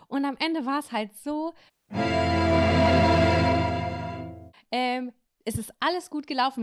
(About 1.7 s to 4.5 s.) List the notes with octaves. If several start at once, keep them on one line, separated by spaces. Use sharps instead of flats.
F2 A2 C3 E3 E4 F5